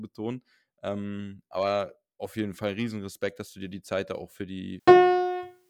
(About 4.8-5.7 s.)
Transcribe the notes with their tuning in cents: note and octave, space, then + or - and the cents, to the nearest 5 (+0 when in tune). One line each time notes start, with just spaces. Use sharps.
F#4 -40